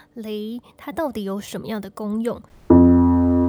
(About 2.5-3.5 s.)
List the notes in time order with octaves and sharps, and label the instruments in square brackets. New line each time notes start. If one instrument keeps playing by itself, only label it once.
[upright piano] F2